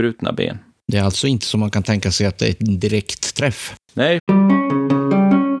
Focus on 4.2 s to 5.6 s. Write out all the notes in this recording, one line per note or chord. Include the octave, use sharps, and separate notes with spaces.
G3
C#4
C#3
C#3
G3
C#4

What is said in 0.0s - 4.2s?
brutna ben. Det är alltså inte som man kan tänka sig att det är en direkt träff. Nej,